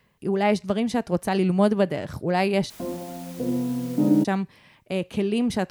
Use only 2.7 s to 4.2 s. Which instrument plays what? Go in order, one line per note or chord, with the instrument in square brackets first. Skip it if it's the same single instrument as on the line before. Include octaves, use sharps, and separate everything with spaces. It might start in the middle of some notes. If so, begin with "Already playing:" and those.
[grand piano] F3 C4 F4
C3 F3 B3 F4
D3 G#3 C4 D#4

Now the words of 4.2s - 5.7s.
שם אה, כלים שאת